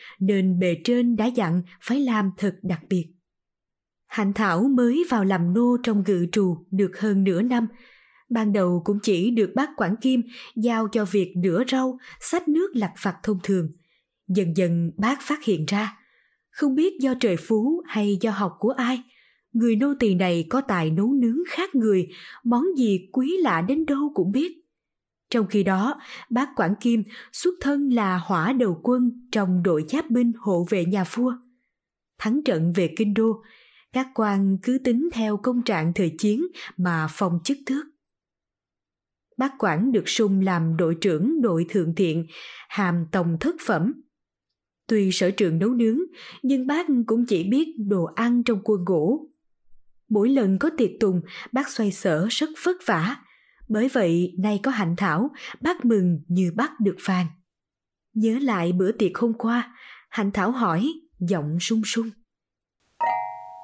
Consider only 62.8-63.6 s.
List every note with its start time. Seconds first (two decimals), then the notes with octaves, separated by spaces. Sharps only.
63.01 A#5
63.03 E5
63.06 F#5
63.09 G#5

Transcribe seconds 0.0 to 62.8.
nên bề trên đã dặn phải làm thật đặc biệt. Hạnh Thảo mới vào làm nô trong ngự trù được hơn nửa năm. Ban đầu cũng chỉ được bác Quảng Kim giao cho việc rửa rau, xách nước lặt vặt thông thường. Dần dần bác phát hiện ra, không biết do trời phú hay do học của ai, người nô tỳ này có tài nấu nướng khác người, món gì quý lạ đến đâu cũng biết. Trong khi đó, bác Quảng Kim xuất thân là hỏa đầu quân trong đội giáp binh hộ vệ nhà vua. Thắng trận về Kinh Đô, các quan cứ tính theo công trạng thời chiến mà phong chức tước. Bác quản được sung làm đội trưởng đội thượng thiện, hàm tổng thất phẩm. Tuy sở trường nấu nướng, nhưng bác cũng chỉ biết đồ ăn trong quân ngũ. Mỗi lần có tiệc tùng, bác xoay sở rất vất vả. Bởi vậy, nay có hạnh thảo, bác mừng như bắt được vàng. Nhớ lại bữa tiệc hôm qua, hạnh thảo hỏi, giọng sung sung.